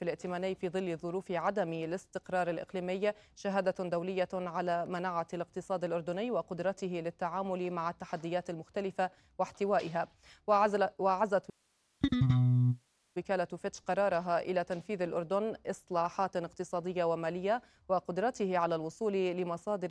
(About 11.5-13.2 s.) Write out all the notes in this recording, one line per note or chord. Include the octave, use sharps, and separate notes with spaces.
C#4
B3
C3
B2